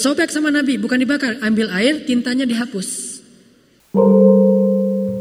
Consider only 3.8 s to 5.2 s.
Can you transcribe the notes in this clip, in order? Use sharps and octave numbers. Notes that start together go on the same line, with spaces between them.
G3 A4 A#4 C5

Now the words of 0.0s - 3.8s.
disobek sama Nabi bukan dibakar. Ambil air tintanya dihapus.